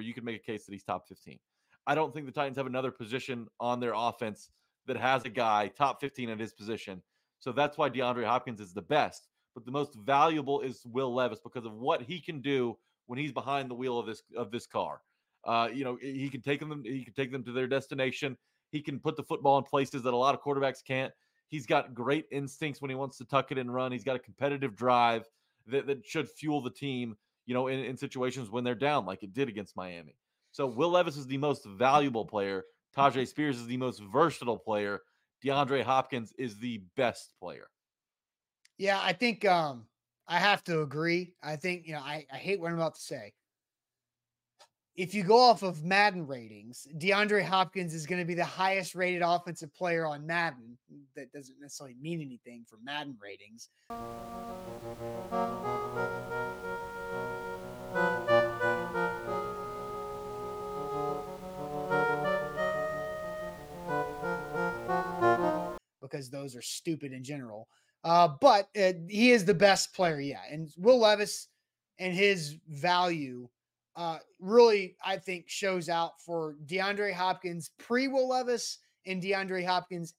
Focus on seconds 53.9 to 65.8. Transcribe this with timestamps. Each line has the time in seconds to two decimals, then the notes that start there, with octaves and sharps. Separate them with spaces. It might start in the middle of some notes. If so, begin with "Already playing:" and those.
Already playing: A#3
53.98 A#2
54.15 F#3
54.32 F#3
54.47 F#3
54.64 A#2
54.81 A#2
54.97 A#2
55.14 F#3
55.31 F#3 A#3
55.47 B2
55.63 B2 G#4
55.80 B2
55.96 F#3 A#4
56.12 B2
56.30 B2 A#4
56.45 F#3
56.63 F#3 A#4
56.79 F#3
56.95 F#3
57.12 B2
57.29 F#3
57.44 F#3
57.61 B2
57.78 F#3
57.94 F3 B4
58.11 A#2
58.27 A#2 D5
58.43 A#2
58.60 A#2 B4
58.76 F3
58.94 F3 A#4
59.09 A#2
59.26 F#3 G#4
59.42 B2
59.59 B2
59.75 F#3
59.92 F#3
60.09 B2
60.25 B2
60.42 F#3
60.58 F#3
60.75 D3
60.91 D3
61.08 F#3
61.25 F#3
61.40 F#3
61.57 D3
61.73 F#3
61.90 D3 A#4
62.07 D3
62.24 F#3 D5
62.39 D3
62.57 F#3 D#5
62.73 D3
62.89 D3
63.06 F#3
63.23 F3
63.38 F3
63.56 D3
63.71 F3
63.88 D3 B4
64.05 D3
64.22 F3 A#4
64.37 D3
64.54 F3 A#4
64.72 A#2
64.87 F3 F#4
65.04 F3
65.20 A#2 F4
65.36 F3
65.42 D#4
65.53 F3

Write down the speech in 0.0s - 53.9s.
You could make a case that he's top 15. I don't think the Titans have another position on their offense that has a guy top 15 at his position. So that's why DeAndre Hopkins is the best. But the most valuable is Will Levis because of what he can do when he's behind the wheel of this of this car. Uh, you know, he can take them he can take them to their destination. He can put the football in places that a lot of quarterbacks can't. He's got great instincts when he wants to tuck it and run. He's got a competitive drive that, that should fuel the team, you know, in, in situations when they're down, like it did against Miami. So Will Levis is the most valuable player. Tyjae Spears is the most versatile player. DeAndre Hopkins is the best player. Yeah, I think um I have to agree. I think, you know, I, I hate what I'm about to say. If you go off of Madden ratings, DeAndre Hopkins is going to be the highest rated offensive player on Madden. That doesn't necessarily mean anything for Madden ratings